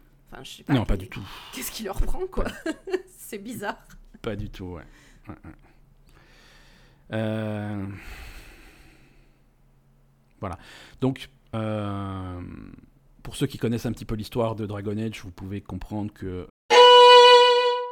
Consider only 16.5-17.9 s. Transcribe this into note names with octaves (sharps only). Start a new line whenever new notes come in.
B4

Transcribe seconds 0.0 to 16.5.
Enfin, je sais pas. Non, pas du tout. Qu'est-ce qui leur prend, quoi C'est bizarre. Pas du tout, ouais. Euh, voilà. Donc, pour ceux qui connaissent un petit peu l'histoire de Dragon Age, vous pouvez comprendre que